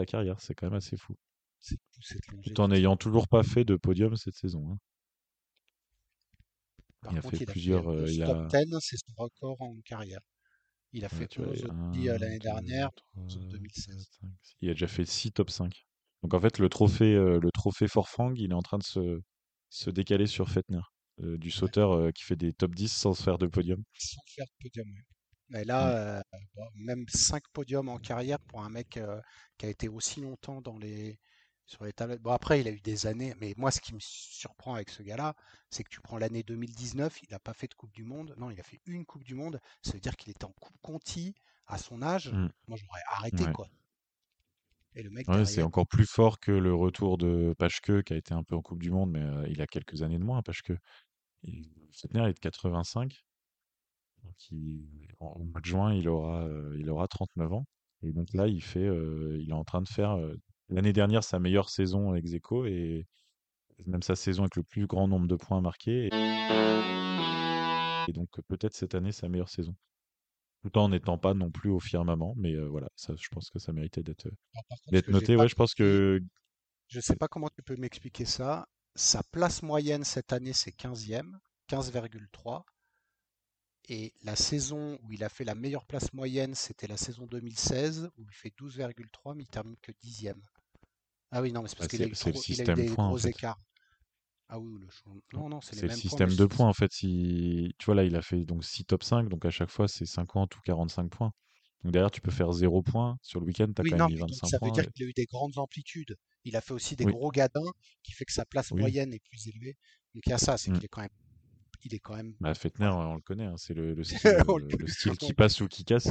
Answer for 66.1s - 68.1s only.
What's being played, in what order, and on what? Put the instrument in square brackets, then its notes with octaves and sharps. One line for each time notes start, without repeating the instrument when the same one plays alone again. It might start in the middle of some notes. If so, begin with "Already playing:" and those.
Already playing: [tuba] A2 [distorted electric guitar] A3
[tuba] A2 [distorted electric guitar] F#3
[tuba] F#2
[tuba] E2 [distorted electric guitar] E3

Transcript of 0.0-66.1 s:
carrière. C'est quand même assez fou. Tout en n'ayant toujours pas fait de podium cette saison. hein. Par Il a contre, fait il a plusieurs. fait euh, 11 il top a, 10, c'est son record en carrière. Il a ouais, fait tu vois, 11 un, aussi l'année dernière, trois, 11 en quatre, 2016. cinq, six. Il a déjà fait 6 top 5. Donc en fait, le trophée, euh, le trophée Forfang, il est en train de se, se décaler sur Fettner. euh, du Ouais, sauteur euh, qui fait des top 10 sans se faire de podium. sans faire de podium. ouais. Mais Ouais. là, euh, bon, même 5 podiums en carrière pour un mec qui a été aussi longtemps dans les, sur les tablettes. Bon, après, il a eu des années, mais moi, ce qui me surprend avec ce gars-là, c'est que tu prends l'année 2019, il n'a pas fait de Coupe du Monde. Non, il a fait une Coupe du Monde. Ça veut dire qu'il était en Coupe Conti à son âge. Mm. Moi, j'aurais arrêté, Ouais. quoi. Et le mec Ouais, c'est derrière, encore plus fort que le retour de Pachke qui a été un peu en Coupe du Monde, mais euh, il a quelques années de moins, Pachke. Il- Fettner est de 85. Donc il, en, au mois de juin, il aura, euh, il aura 39 ans. Et donc là, il fait, euh, il est en train de faire l'année dernière sa meilleure saison ex aequo et même sa saison avec le plus grand nombre de points marqués.